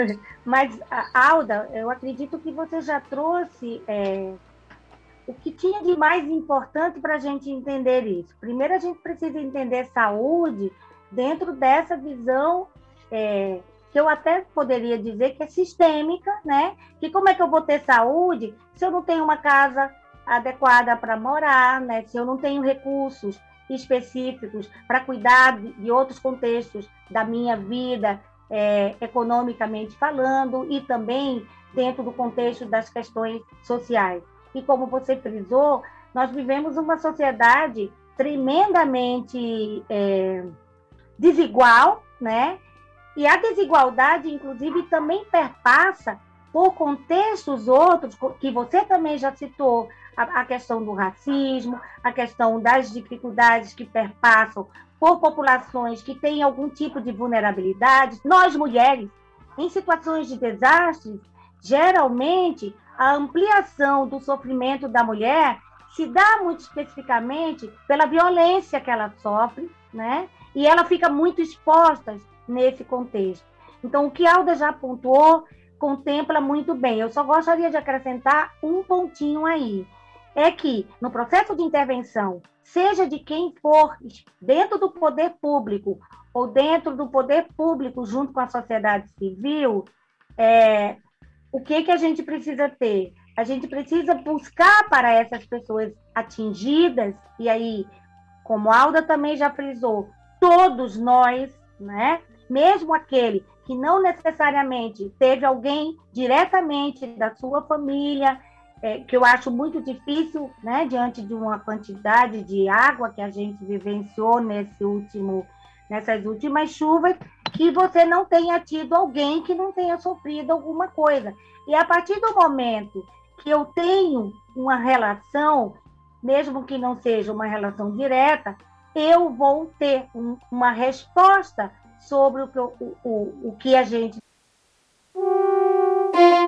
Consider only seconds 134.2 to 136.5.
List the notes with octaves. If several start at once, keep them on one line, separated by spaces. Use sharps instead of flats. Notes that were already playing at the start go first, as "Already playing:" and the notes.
F#4 G4
F4